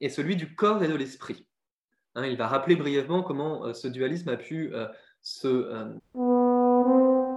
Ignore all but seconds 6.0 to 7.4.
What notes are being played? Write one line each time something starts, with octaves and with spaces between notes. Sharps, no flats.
B3
C4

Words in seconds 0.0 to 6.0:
est celui du corps et de l'esprit. Hein, il va rappeler brièvement comment ce dualisme a pu se euh,